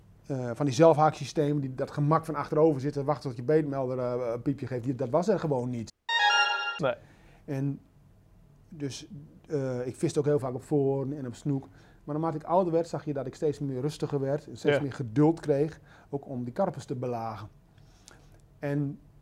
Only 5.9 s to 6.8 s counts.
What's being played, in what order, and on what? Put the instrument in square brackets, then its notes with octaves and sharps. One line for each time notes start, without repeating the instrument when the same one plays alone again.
[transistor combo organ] A#5
G#5
F6